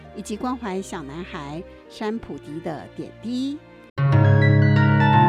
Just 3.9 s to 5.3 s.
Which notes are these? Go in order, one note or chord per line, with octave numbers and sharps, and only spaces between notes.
C#3
G#2
G#6
B6
F#6
A#4
A5
A#2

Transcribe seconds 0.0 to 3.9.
以及关怀小男孩山普迪的点滴。